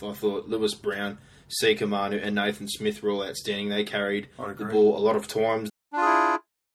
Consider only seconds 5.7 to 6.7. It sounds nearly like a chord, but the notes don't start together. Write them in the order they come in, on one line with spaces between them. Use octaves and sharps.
D4 F4 G#4 E4